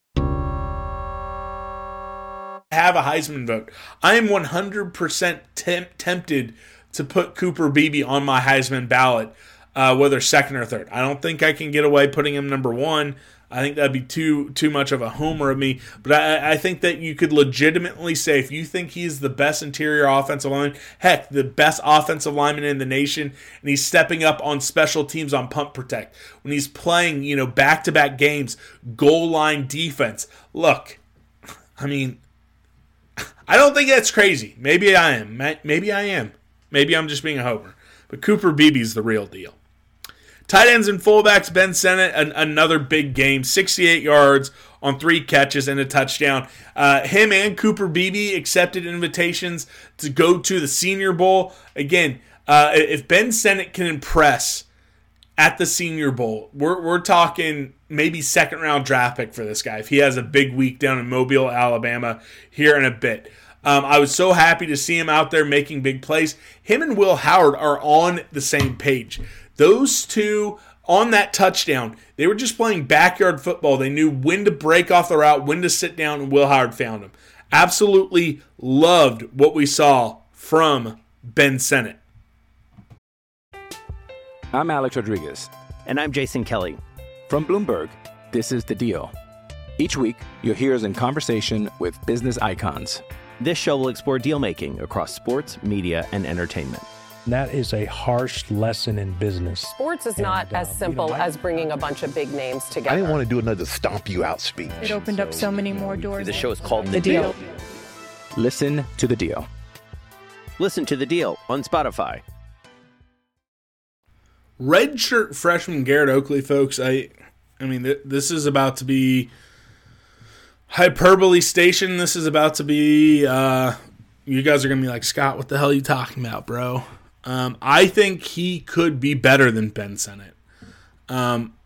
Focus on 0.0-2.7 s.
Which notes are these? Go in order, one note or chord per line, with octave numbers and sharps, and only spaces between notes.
E1 C#2 G3 C#5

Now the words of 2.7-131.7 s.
have a Heisman vote. I am 100% temp- tempted to put Cooper Beebe on my Heisman ballot, uh, whether second or third. I don't think I can get away putting him number one. I think that'd be too too much of a homer of me. But I, I think that you could legitimately say if you think he's the best interior offensive lineman, heck, the best offensive lineman in the nation, and he's stepping up on special teams on punt protect when he's playing, you know, back to back games, goal line defense. Look, I mean, I don't think that's crazy. Maybe I am. Maybe I am. Maybe I'm just being a homer. But Cooper Beebe's the real deal. Tight ends and fullbacks, Ben Sinnott, an, another big game, 68 yards on three catches and a touchdown. Uh, him and Cooper Beebe accepted invitations to go to the Senior Bowl. Again, uh, if Ben Sinnott can impress at the Senior Bowl, we're, we're talking maybe second round draft pick for this guy if he has a big week down in Mobile, Alabama here in a bit. Um, I was so happy to see him out there making big plays. Him and Will Howard are on the same page. Those two on that touchdown, they were just playing backyard football. They knew when to break off the route, when to sit down, and Will Howard found them. Absolutely loved what we saw from Ben Sinnott. I'm Alex Rodriguez. And I'm Jason Kelly. From Bloomberg, this is The Deal. Each week, you'll hear us in conversation with business icons. This show will explore deal making across sports, media, and entertainment. That is a harsh lesson in business. Sports is and, not as simple you know, as bringing a bunch of big names together. I didn't want to do another stomp you out speech. It opened so, up so many more doors. The show is called The, the deal. deal. Listen to the deal. Listen to the deal on Spotify. Redshirt freshman Garrett Oakley, folks. I, I mean, th- this is about to be hyperbole station. This is about to be. Uh, you guys are gonna be like Scott. What the hell are you talking about, bro? Um, I think he could be better than Ben Sinnott. Um,